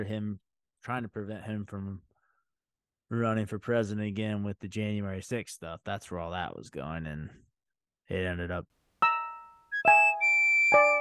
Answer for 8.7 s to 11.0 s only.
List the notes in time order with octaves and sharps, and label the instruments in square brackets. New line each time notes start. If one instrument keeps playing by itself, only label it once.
[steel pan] A#5 E6
[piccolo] G#6
[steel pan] E5 G#5 [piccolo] E7
[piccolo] D7
[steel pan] D5 G#5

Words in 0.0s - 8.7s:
him, trying to prevent him from running for president again with the January 6th stuff. That's where all that was going and it ended up